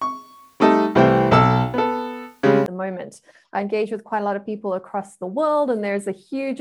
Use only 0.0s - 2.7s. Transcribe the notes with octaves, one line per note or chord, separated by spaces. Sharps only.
C#6
G3 A3 D#4 A4
C2 C3 E3 A3 C5 G5
B1 A4 A5 E6
B3 A4
C#3 G3 G#3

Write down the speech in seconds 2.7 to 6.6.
the moment. I engage with quite a lot of people across the world, and there's a huge